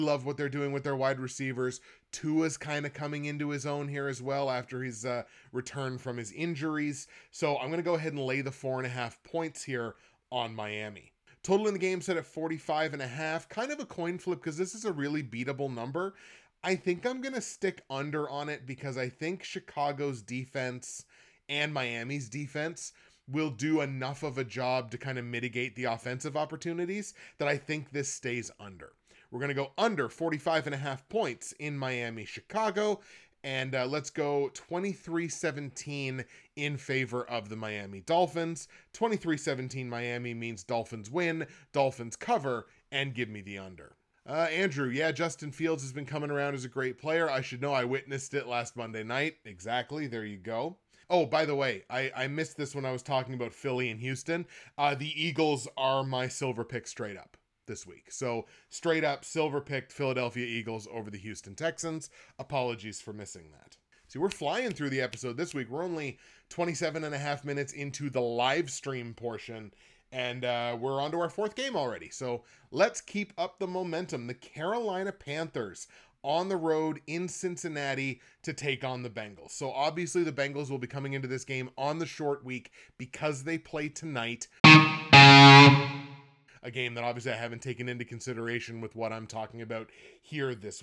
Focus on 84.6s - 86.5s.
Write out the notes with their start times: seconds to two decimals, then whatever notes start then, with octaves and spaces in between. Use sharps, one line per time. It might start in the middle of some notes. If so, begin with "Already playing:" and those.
84.65 D#3
85.14 C#3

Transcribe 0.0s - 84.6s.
love what they're doing with their wide receivers. Tua's kind of coming into his own here as well after his uh, return from his injuries. So I'm going to go ahead and lay the four and a half points here on Miami. Total in the game set at 45 and a half. Kind of a coin flip because this is a really beatable number. I think I'm going to stick under on it because I think Chicago's defense and Miami's defense will do enough of a job to kind of mitigate the offensive opportunities that I think this stays under. We're going to go under 45 and a half points in Miami, Chicago. And uh, let's go 23 17 in favor of the Miami Dolphins. 23 17 Miami means Dolphins win, Dolphins cover, and give me the under. Uh, Andrew, yeah, Justin Fields has been coming around as a great player. I should know I witnessed it last Monday night. Exactly. There you go. Oh, by the way, I, I missed this when I was talking about Philly and Houston. Uh, the Eagles are my silver pick straight up this week. So, straight up, silver picked Philadelphia Eagles over the Houston Texans. Apologies for missing that. See, we're flying through the episode this week. We're only 27 and a half minutes into the live stream portion, and uh, we're on to our fourth game already. So let's keep up the momentum. The Carolina Panthers on the road in Cincinnati to take on the Bengals. So obviously the Bengals will be coming into this game on the short week because they play tonight,